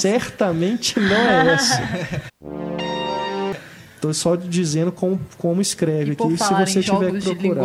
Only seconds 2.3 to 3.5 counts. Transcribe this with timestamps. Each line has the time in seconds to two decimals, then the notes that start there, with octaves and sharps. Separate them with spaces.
2.42 D2 F3
2.80 G3 A#5